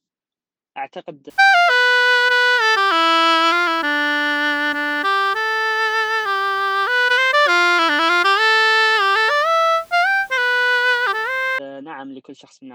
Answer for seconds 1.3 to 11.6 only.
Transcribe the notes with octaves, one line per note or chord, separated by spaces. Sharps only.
G5
F5
B4
B4
A4
G4
E4
F4
E4
D4
D4
G4
A4
G4
B4
B4
C5
D5
F4
E4
D4
E4
F4
G4
A4
G4
A4
D5
E5
F5
G5
C5
B4
G4
A4
C5